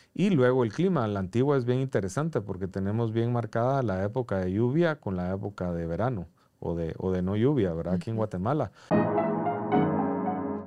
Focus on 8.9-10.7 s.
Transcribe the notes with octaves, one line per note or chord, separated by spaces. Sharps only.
A#1 G#2 E3 D#5
E5
F5
G#1 F#2 D#3 G#3 F#5
G5
F#5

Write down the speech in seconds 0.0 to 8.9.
Y luego el clima, la antigua es bien interesante porque tenemos bien marcada la época de lluvia con la época de verano o de, o de no lluvia, ¿verdad? Aquí en Guatemala.